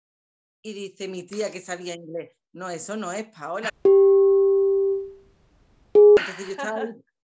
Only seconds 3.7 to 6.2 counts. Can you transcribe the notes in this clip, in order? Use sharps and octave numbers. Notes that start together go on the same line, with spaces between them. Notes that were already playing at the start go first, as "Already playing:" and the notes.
G4
G#4